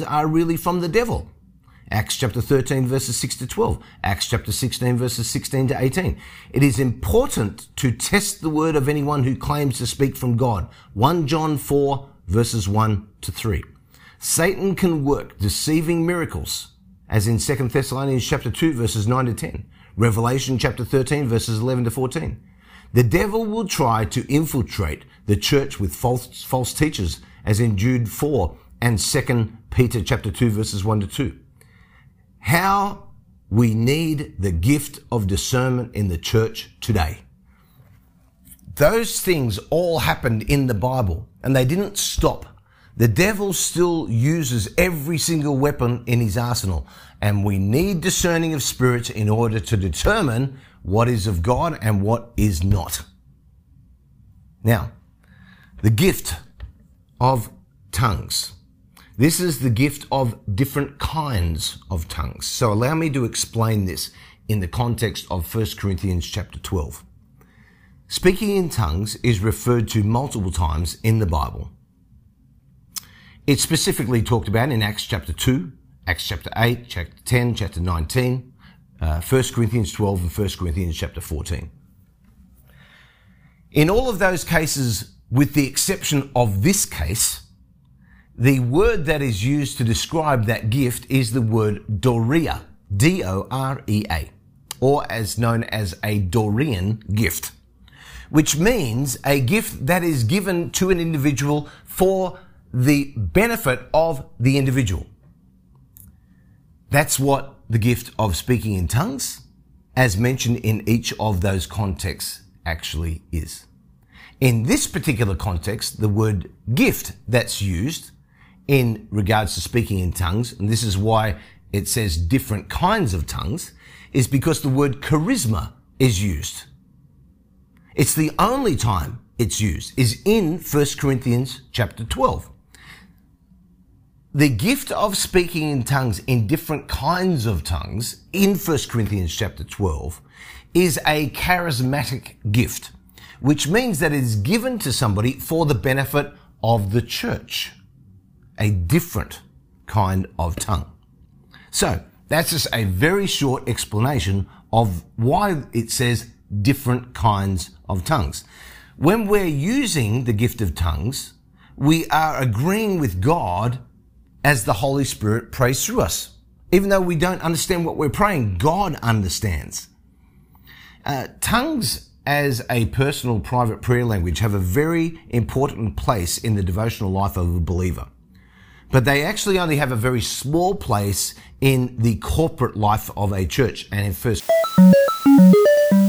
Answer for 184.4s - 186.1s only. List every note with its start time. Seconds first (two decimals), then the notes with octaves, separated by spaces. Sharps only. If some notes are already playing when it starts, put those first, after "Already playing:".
184.49 E5
184.64 E6
184.78 F#3
184.93 C#5
185.08 E6
185.26 C#4
185.38 F#3
185.53 G#4
185.65 D5
185.77 D5
185.92 G3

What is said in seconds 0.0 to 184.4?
are really from the devil. Acts chapter 13 verses 6 to 12. Acts chapter 16 verses 16 to 18. It is important to test the word of anyone who claims to speak from God. 1 John 4 verses 1 to 3. Satan can work deceiving miracles, as in 2 Thessalonians chapter 2 verses 9 to 10. Revelation chapter 13 verses 11 to 14. The devil will try to infiltrate the church with false, false teachers, as in Jude 4 and 2 Peter chapter 2 verses 1 to 2. How we need the gift of discernment in the church today. Those things all happened in the Bible and they didn't stop the devil still uses every single weapon in his arsenal, and we need discerning of spirits in order to determine what is of God and what is not. Now, the gift of tongues. This is the gift of different kinds of tongues. So allow me to explain this in the context of 1 Corinthians chapter 12. Speaking in tongues is referred to multiple times in the Bible. It's specifically talked about in Acts chapter 2, Acts chapter 8, chapter 10, chapter 19, uh, 1 Corinthians 12 and 1 Corinthians chapter 14. In all of those cases, with the exception of this case, the word that is used to describe that gift is the word Dorea, D-O-R-E-A, or as known as a Dorean gift, which means a gift that is given to an individual for the benefit of the individual. That's what the gift of speaking in tongues, as mentioned in each of those contexts, actually is. In this particular context, the word gift that's used in regards to speaking in tongues, and this is why it says different kinds of tongues, is because the word charisma is used. It's the only time it's used is in 1 Corinthians chapter 12 the gift of speaking in tongues in different kinds of tongues in 1 Corinthians chapter 12 is a charismatic gift, which means that it is given to somebody for the benefit of the church. A different kind of tongue. So that's just a very short explanation of why it says different kinds of tongues. When we're using the gift of tongues, we are agreeing with God as the Holy Spirit prays through us. Even though we don't understand what we're praying, God understands. Uh, tongues as a personal private prayer language have a very important place in the devotional life of a believer. But they actually only have a very small place in the corporate life of a church. And in 1